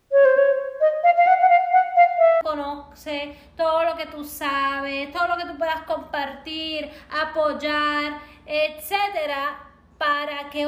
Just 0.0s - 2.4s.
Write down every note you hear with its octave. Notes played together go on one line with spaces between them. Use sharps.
C#5
C5
C#5
D#5
F5
F5
F#5
F#5
F5
F#5
F5
E5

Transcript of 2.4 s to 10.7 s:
conoces, todo lo que tú sabes, todo lo que tú puedas compartir, apoyar, etcétera, para que